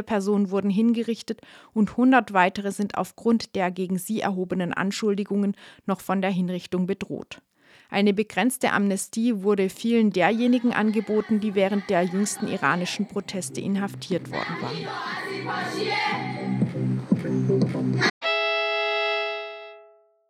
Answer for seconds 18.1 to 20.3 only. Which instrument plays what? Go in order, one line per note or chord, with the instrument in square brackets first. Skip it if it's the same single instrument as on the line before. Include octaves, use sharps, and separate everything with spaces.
[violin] G#4 E5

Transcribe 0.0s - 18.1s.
Personen wurden hingerichtet und 100 weitere sind aufgrund der gegen sie erhobenen Anschuldigungen noch von der Hinrichtung bedroht. Eine begrenzte Amnestie wurde vielen derjenigen angeboten, die während der jüngsten iranischen Proteste inhaftiert worden waren.